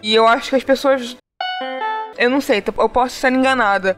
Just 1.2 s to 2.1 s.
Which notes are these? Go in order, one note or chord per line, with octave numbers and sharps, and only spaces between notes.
F#5
C4
A4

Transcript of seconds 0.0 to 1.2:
E eu acho que as pessoas.